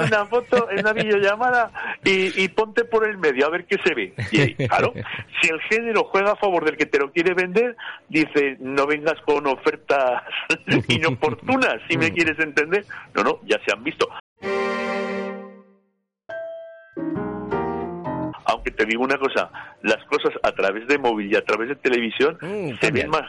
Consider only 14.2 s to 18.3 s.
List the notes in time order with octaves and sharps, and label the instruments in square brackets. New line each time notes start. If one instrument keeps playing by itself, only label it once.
[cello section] G3 A#3 G4 A#4 C5 D5
[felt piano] E5 G6
E3 C#4 D#4
B1 G#3
E2 A#3 G4 A#5 F6
F3
F1 C3 D#4 D#5 A5 B5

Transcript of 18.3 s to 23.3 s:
Aunque te digo una cosa, las cosas a través de móvil y a través de televisión mm, se ven más